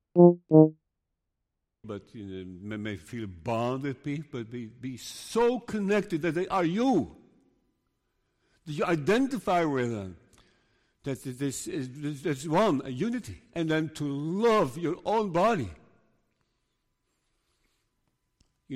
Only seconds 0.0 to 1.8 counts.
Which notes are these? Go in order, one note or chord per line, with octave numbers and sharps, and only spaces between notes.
F3
D#3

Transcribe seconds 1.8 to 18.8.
but you know, may feel bonded with people, but be, be so connected that they are you. That you identify with them. That this is there's one, a unity. And then to love your own body. You